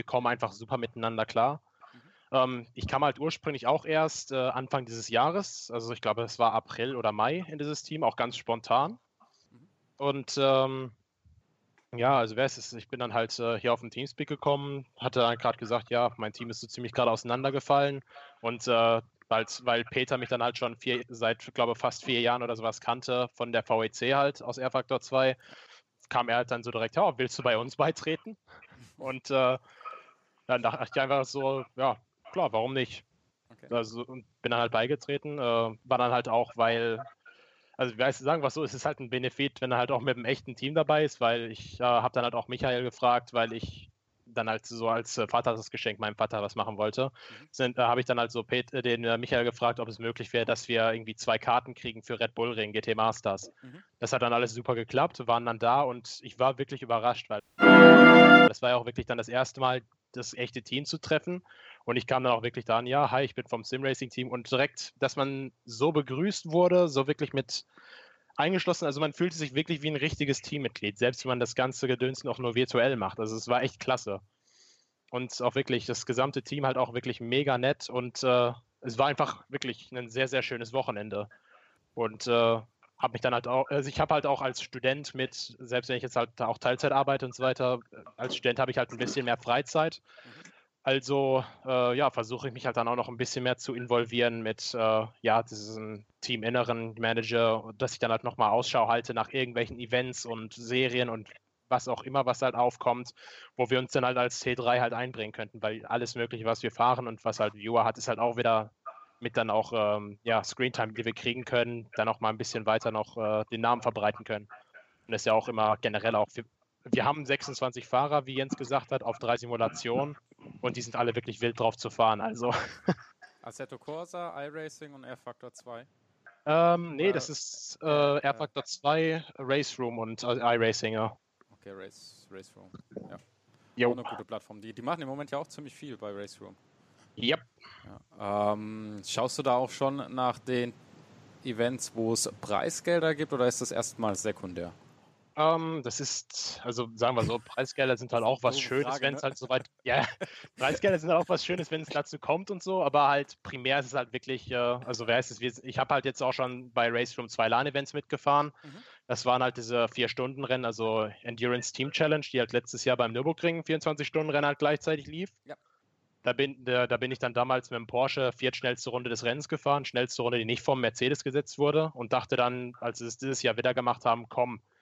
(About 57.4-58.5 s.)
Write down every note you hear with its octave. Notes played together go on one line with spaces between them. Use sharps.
E3 G3 B3 D4 F5
E3 B3 D4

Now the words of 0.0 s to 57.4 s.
kommen einfach super miteinander klar. Mhm. Ähm, ich kam halt ursprünglich auch erst äh, Anfang dieses Jahres, also ich glaube, es war April oder Mai in dieses Team, auch ganz spontan. Und ähm, ja, also wer ist es? Ich bin dann halt äh, hier auf den Teamspeak gekommen, hatte dann gerade gesagt, ja, mein Team ist so ziemlich gerade auseinandergefallen und äh, weil, weil Peter mich dann halt schon vier, seit, glaube fast vier Jahren oder sowas kannte, von der VEC halt aus R-Factor 2, kam er halt dann so direkt, ja, willst du bei uns beitreten? Und äh, dann dachte ich einfach so, ja, klar, warum nicht? Okay. Also, und bin dann halt beigetreten, äh, war dann halt auch, weil also ich weiß, sagen wir so, es ist halt ein Benefit, wenn er halt auch mit einem echten Team dabei ist, weil ich äh, habe dann halt auch Michael gefragt, weil ich dann halt so als äh, Vater das Geschenk meinem Vater was machen wollte. Mhm. Sind, äh, habe ich dann halt so Pet, äh, den äh, Michael gefragt, ob es möglich wäre, dass wir irgendwie zwei Karten kriegen für Red Bull Ring GT Masters. Mhm. Das hat dann alles super geklappt, waren dann da und ich war wirklich überrascht, weil